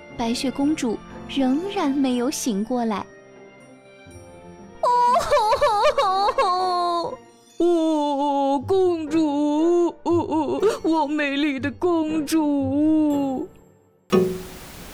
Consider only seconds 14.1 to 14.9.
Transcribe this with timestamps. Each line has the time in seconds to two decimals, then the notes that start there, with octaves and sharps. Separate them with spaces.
14.13 A#1 E2 G3 A3 F#4 D#6